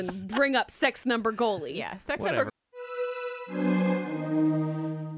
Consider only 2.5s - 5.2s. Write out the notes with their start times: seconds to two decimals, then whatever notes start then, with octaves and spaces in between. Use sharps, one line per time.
2.72 B4 E6
3.46 F#3 B3 D4 C5 G#5 C7
4.02 D#3 D#4